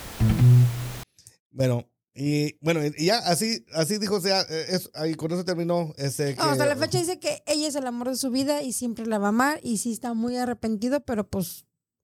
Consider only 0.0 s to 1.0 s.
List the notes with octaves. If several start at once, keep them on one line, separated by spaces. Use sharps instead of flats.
A2
E3
B2